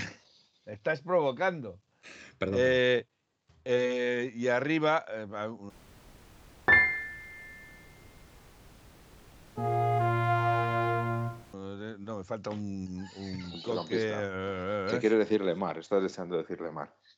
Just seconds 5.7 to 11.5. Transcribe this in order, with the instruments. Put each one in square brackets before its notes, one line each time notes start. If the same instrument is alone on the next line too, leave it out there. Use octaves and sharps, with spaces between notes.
[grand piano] A6 C7
[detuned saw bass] A#2 [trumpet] G#4 [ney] F5
[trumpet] F4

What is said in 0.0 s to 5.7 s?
Estás provocando. Perdón. Eh, eh, y arriba, eh,